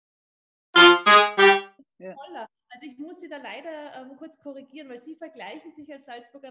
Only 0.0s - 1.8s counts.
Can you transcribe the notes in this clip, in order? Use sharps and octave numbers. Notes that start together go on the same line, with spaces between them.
F3 F4
G#3 G#4
G3 G4